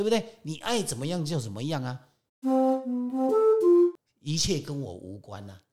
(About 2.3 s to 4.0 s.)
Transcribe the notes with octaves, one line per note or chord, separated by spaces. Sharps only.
C4
B3
C4
A4
F4